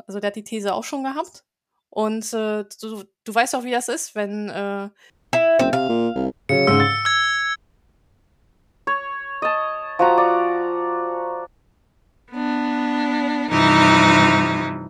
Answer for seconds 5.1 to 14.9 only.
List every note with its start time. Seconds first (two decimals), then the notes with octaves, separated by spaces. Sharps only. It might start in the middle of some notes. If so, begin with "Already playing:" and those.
5.33 E4
5.59 F#1 C4
5.73 C3 F5
5.89 A#2
6.15 C2
6.49 C#3 F#3 C#7
6.67 G#2 C#3 E6
6.80 A6
7.05 E6 G#6
8.87 C#5
9.42 D#5 A5
9.99 F3 F#4 A#5
10.18 D5
12.32 B3 D4
13.50 G2 C3 E3 F3 D#4